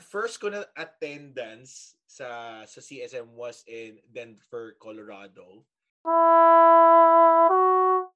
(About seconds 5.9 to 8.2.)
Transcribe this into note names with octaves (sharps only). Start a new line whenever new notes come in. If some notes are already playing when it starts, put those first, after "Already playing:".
E4
F#4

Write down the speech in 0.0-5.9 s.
first ko na attendance sa, sa CSM was in Denver, Colorado.